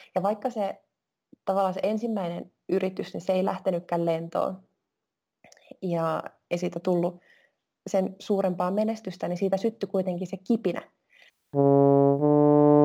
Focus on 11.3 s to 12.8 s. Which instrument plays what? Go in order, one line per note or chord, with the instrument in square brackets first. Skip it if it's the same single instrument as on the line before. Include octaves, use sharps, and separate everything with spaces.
[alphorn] C#3
D3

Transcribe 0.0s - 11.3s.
Ja vaikka se tavallaan se ensimmäinen yritys, niin se ei lähtenytkään lentoon. Ja ei siitä tullut sen suurempaa menestystä, niin siitä syttyi kuitenkin se kipinä